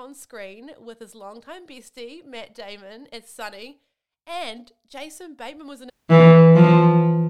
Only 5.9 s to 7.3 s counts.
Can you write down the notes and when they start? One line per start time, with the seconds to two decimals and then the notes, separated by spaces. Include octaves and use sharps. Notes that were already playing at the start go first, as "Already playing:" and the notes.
6.10 E3
6.55 F3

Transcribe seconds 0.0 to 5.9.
on screen with his longtime bestie, Matt Damon, as Sonny and Jason Bateman was in